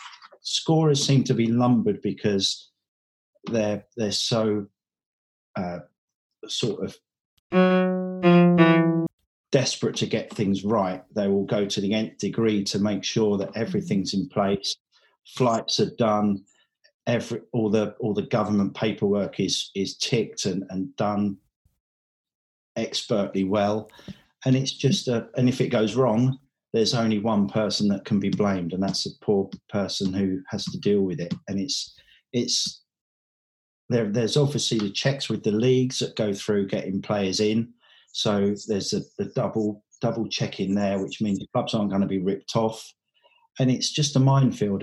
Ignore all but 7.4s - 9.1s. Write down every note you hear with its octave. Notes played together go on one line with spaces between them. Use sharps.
F#3
F3
E3